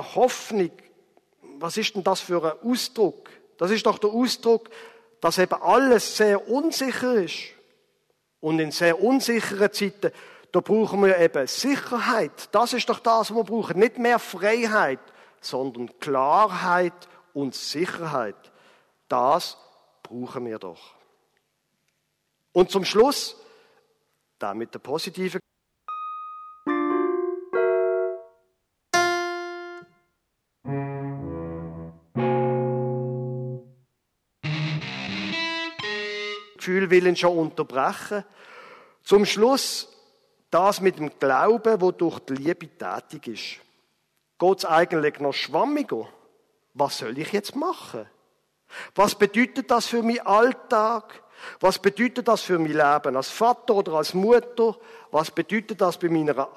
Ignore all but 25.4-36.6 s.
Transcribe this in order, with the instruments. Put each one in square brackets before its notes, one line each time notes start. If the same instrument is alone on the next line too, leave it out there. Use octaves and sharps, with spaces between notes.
[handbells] D#6
D4 F4 D6 A6 C7
F4 F#4
F#4 A#4 E5
[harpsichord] F4
[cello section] C#3
E2
[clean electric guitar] C3 A#3 F#4 C5 G#5
[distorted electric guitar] D2 D#3
C2
G2 D#4
E4
G#4 C6